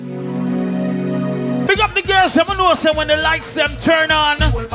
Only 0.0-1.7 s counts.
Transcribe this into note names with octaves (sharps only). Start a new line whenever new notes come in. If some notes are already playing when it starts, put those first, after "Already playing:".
Already playing: C#3 F#3 B3
D#5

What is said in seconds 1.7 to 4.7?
Big up the girls, them know say when the lights them turn on,